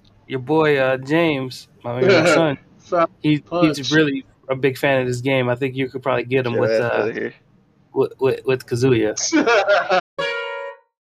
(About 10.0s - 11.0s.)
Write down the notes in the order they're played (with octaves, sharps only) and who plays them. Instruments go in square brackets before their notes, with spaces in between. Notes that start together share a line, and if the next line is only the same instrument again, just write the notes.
[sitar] A#4 B4 C#5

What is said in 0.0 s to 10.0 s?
your boy uh James, my, my son, he, he's really a big fan of this game. I think you could probably get him with, uh, with, with with Kazuya.